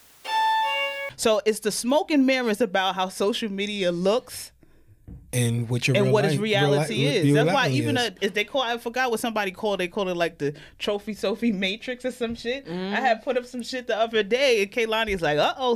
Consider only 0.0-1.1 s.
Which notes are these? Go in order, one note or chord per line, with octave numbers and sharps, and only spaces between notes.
A5
C#5